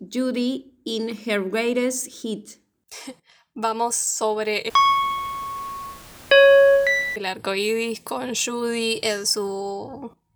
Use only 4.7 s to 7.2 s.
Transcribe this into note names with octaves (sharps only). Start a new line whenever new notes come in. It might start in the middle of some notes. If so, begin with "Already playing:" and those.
C#6
C#5
B6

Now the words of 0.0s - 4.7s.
Judy in her greatest hit. Vamos sobre